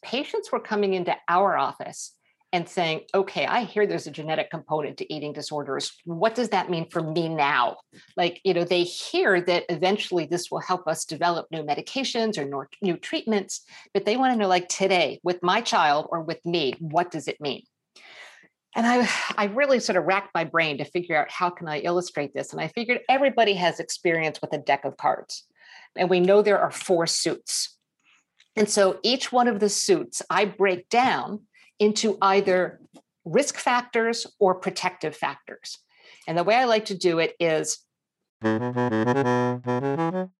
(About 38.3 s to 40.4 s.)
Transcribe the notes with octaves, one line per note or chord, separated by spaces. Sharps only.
A2
B2
B2
A2
B2
C#3
B2
B2
C#3
E3
F#3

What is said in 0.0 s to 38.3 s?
patients were coming into our office and saying, okay, I hear there's a genetic component to eating disorders. What does that mean for me now? Like, you know, they hear that eventually this will help us develop new medications or new treatments, but they want to know, like, today with my child or with me, what does it mean? And I, I really sort of racked my brain to figure out how can I illustrate this. And I figured everybody has experience with a deck of cards. And we know there are four suits. And so each one of the suits I break down into either risk factors or protective factors. And the way I like to do it is